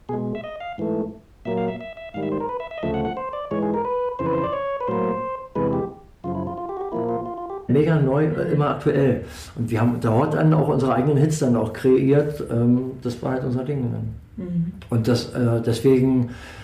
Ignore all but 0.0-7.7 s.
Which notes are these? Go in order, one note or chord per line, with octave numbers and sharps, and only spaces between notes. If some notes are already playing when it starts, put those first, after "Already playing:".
B2 G#3 G#4
E5
D#5
F5
G#2 E3 A3
A#2 F#3 A#3 E5
F5
E5
E5
E5
G#2 D#3 G3 F5
E5
C5
A#4
B4
E5
E5
D#5
D2 C#3 F3 A3 E5
F#5
F#5
C5
D5
G#2 E3 G#3 C#5
G#4
A#4
B4
F2 C#3 E3 C5
B4
C5
D5
C#5
B4
A2 F#3 A#3 C5
E2 C3 E3 G#3 B4
G4
F#2 C#3 F3 F4
E4
F4
F4
G4
F#4
G4
A#2 F3 A#3 E4
F4
F4
F4
G4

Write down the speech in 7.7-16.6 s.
mega neu, äh, immer aktuell. Und wir haben dort dann auch unsere eigenen Hits dann auch kreiert. Ähm, das war halt unser Ding dann. Mhm. Und das, äh, deswegen